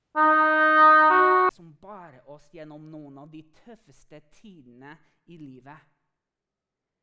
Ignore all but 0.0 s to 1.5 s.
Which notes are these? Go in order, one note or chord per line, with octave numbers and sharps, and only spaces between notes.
D#4
F#4